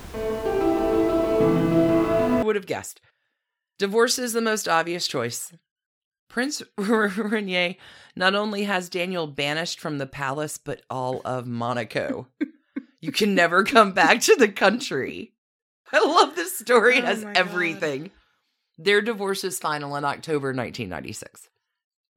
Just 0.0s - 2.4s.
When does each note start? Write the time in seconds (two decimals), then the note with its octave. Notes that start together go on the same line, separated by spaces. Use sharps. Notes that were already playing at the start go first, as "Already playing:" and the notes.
0.14 A3
0.30 A3
0.45 G4
0.61 E4
0.77 A3
0.93 E4
1.09 E4
1.24 A3
1.40 E3
1.56 E3
1.71 E4
1.88 A2
2.04 E4
2.19 B3